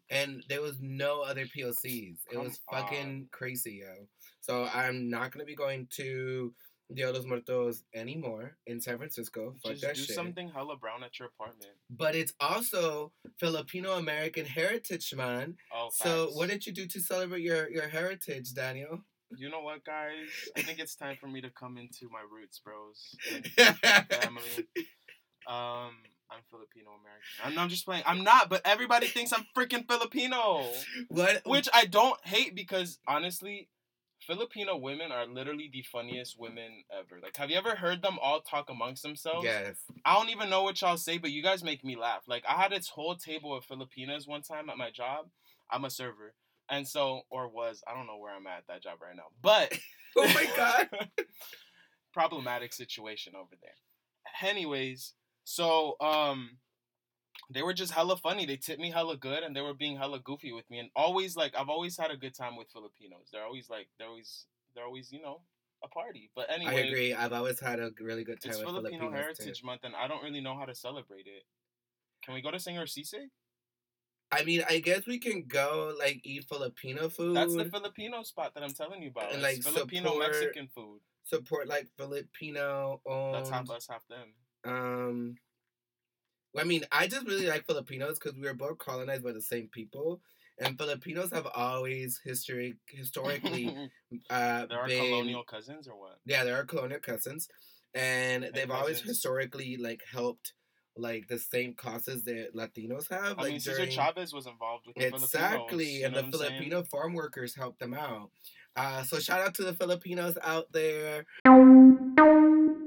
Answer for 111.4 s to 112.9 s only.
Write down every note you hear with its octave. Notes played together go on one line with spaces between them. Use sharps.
C4
D#4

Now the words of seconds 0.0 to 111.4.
and there was no other POCs. It Come was fucking on. crazy, yo. So I'm not gonna be going to Dia de los Muertos anymore in San Francisco. Fuck Just that do shit. something hella brown at your apartment. But it's also Filipino American Heritage Month. Oh, So facts. what did you do to celebrate your your heritage, Daniel? You know what, guys? I think it's time for me to come into my roots, bros. family. Um, I'm Filipino American. I'm, I'm just playing. I'm not, but everybody thinks I'm freaking Filipino, what? which I don't hate because honestly, Filipino women are literally the funniest women ever. Like, have you ever heard them all talk amongst themselves? Yes. I don't even know what y'all say, but you guys make me laugh. Like I had this whole table of Filipinas one time at my job. I'm a server. And so or was, I don't know where I'm at at that job right now. But Oh my god. problematic situation over there. Anyways, so um they were just hella funny. They tipped me hella good and they were being hella goofy with me. And always like I've always had a good time with Filipinos. They're always like they're always they're always, you know, a party. But anyway, I agree. I've always had a really good time it's with Filipino Filipinos Heritage too. Month, and I don't really know how to celebrate it. Can we go to Senor Sisig? I mean, I guess we can go like eat Filipino food. That's the Filipino spot that I'm telling you about. And, like, Filipino support- Mexican food. support like Filipino That's half owned. us, half them. Um, I mean, I just really like Filipinos because we were both colonized by the same people, and Filipinos have always history historically uh there are been colonial cousins or what? yeah, there are colonial cousins, and they've always historically like helped like the same causes that Latinos have. I like mean, Cesar during- Chavez was involved with the Exactly, Filipinos. and the I'm saying? Filipino farm workers helped them out. Uh, so shout out to the Filipinos out there.